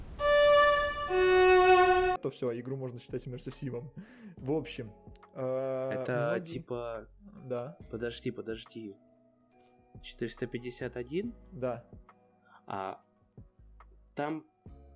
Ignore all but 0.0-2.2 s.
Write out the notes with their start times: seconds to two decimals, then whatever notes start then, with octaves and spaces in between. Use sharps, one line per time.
0.21 D5
1.10 F#4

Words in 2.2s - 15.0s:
то все, игру можно считать иммерсивом. В общем. э, Это многие- типа... Да, Подожди, подожди. 451? да. А там...